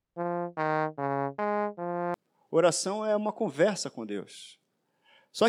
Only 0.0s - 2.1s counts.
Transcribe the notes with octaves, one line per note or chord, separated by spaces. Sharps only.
F3
D#3
C#3
G#3
F3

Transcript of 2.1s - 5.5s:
Oração é uma conversa com Deus. Só